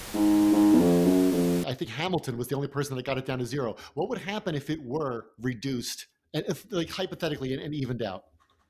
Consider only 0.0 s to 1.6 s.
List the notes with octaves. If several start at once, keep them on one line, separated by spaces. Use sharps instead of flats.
G#2
G#2
E2
F2
F#2
F2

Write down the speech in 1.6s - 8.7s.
I think Hamilton was the only person that got it down to zero. What would happen if it were reduced and if, like hypothetically, and, and evened out?